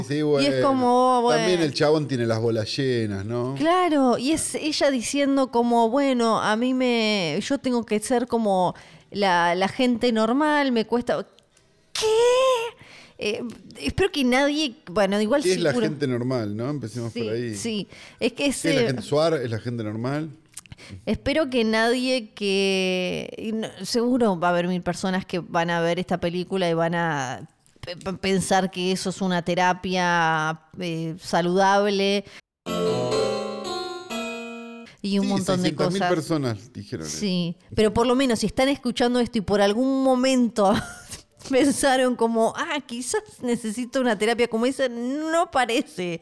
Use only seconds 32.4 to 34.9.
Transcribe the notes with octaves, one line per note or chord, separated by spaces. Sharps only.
F2 A3 E5
B2 E3
G#3 C#4 G4 A4 C5
F4 F#4
A#3 E5 G#5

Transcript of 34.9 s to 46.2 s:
y un Sí, montón de 600.000 cosas. personas dijeron eso. Sí, pero por lo menos si están escuchando esto y por algún momento pensaron como, ah, quizás necesito una terapia como esa, no parece.